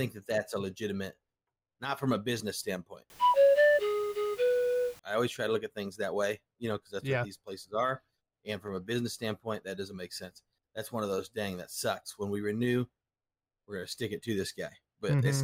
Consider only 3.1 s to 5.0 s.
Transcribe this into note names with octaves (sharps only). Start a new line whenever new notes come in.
B5
C#5
D5
G#4
G#4
B4